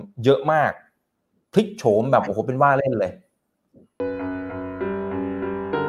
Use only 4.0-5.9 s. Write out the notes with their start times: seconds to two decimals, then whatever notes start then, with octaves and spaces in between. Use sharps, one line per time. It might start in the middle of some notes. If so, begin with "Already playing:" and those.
Already playing: F#2 B4
4.19 F#2
4.50 F#2
4.81 G3
5.11 F#2
5.42 G3
5.73 D3 A#4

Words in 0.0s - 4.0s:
เยอะมากพลิกโฉมแบบโอ้โหเป็นว่าเล่นเลย